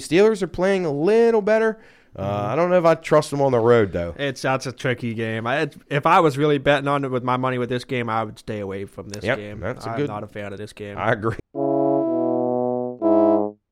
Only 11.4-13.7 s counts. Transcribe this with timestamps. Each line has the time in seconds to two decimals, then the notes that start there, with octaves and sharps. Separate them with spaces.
11.56 C#3 E4
12.06 B2
13.02 G#2 E4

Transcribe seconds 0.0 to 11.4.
Steelers are playing a little better. Uh, Mm-hmm. I don't know if I trust them on the road though. It's that's a tricky game. I, if I was really betting on it with my money with this game, I would stay away from this Yep, game. that's a I'm good- not a fan of this game. I agree.